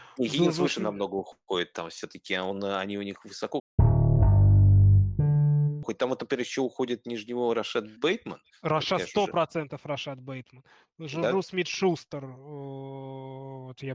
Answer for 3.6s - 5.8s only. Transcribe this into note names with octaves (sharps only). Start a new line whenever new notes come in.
D1
G1
D3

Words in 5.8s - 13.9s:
уходят. Там вот, например, еще уходит ниже него Рашад Бейтман. Рашад, сто процентов Рашад Бейтман. Жужу Смит Шустер, вот я